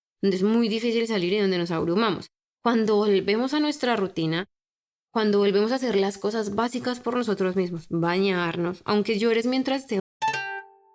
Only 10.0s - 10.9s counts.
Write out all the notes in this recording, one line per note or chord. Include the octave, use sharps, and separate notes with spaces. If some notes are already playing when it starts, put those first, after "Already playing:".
A5
A4
G4